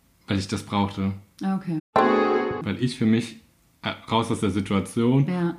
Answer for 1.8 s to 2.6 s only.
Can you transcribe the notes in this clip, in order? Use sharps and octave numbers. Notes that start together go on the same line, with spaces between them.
A3 B3 C4 D4 F#4 G#4 A4